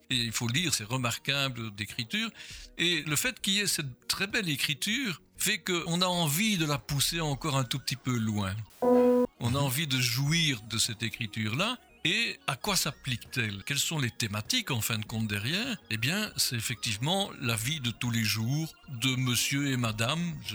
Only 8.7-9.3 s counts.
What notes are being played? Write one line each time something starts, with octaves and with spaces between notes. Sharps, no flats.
B3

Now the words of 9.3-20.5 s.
On a envie de jouir de cette écriture-là. Et à quoi s'applique-t-elle? Quelles sont les thématiques en fin de compte derrière? Eh bien, c'est effectivement la vie de tous les jours de monsieur et madame, je